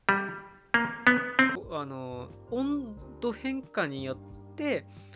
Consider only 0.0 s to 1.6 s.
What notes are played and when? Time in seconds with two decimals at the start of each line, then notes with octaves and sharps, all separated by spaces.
0.09 G3
0.74 A#3
1.07 B3
1.39 C4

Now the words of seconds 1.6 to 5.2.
あの温度変化によって